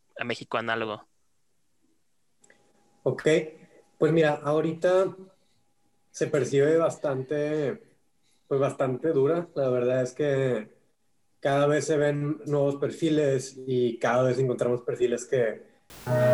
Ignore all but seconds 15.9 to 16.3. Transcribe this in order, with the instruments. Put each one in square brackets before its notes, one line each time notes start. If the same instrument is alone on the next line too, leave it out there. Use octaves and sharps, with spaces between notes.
[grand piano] B2 A3 D#4 [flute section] D#5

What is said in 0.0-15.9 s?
a México análogo? Ok, pues mira, ahorita se percibe bastante, pues bastante dura. La verdad es que cada vez se ven nuevos perfiles y cada vez encontramos perfiles que,